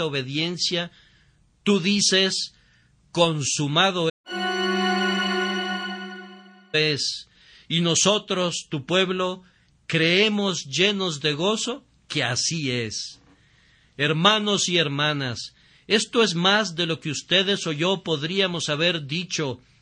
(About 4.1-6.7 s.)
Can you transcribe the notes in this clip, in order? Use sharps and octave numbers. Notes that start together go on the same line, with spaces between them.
G3 F4 F#4 F#6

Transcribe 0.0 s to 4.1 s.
obediencia, tú dices consumado